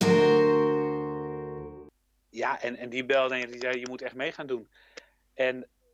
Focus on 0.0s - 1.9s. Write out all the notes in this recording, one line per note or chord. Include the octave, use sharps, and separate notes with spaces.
D2 F#4 A#4 C5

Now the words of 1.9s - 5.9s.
Ja, en, en die belde en die zei: Je moet echt mee gaan doen. En